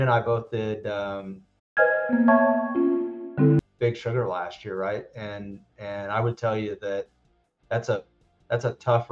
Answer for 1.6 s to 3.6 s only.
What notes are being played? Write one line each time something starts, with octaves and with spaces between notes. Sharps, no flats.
B4 C5 D#5 G#5 F6 G#6
A#3 B3
C#5 E5 G5 A5 C#6 G#6
C#4 F4
D3 G3 C4 E4 A4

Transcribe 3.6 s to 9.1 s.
Big Sugar last year, right? And and I would tell you that that's a that's a tough